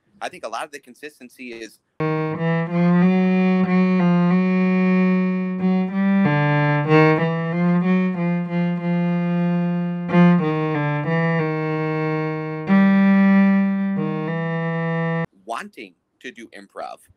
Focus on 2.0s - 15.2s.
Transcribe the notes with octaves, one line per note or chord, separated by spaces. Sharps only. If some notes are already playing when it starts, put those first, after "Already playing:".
Already playing: D#3
E3
F3
F#3
F#3
F3
F#3
F#3
G3
D3
D#3
E3
F3
F#3
F3
F3
F3
F3
D#3
D3
E3
D#3
G3
D#3
E3